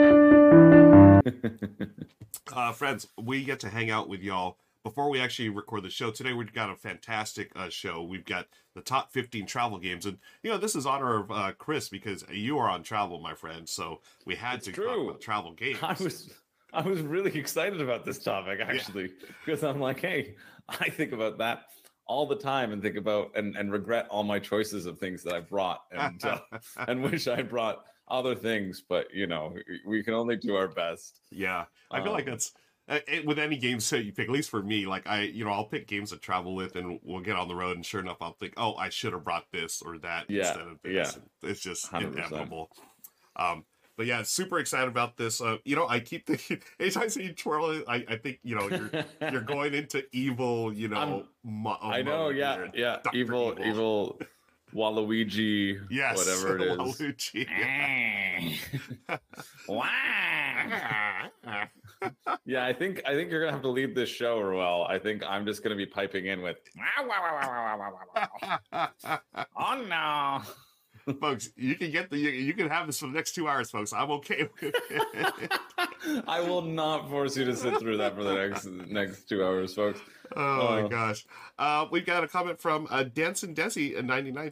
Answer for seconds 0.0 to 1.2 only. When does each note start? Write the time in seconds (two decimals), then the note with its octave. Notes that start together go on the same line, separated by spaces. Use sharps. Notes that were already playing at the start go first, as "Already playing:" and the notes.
Already playing: D4 D5
0.11 D4
0.31 D4
0.51 E3
0.72 D4
0.93 G2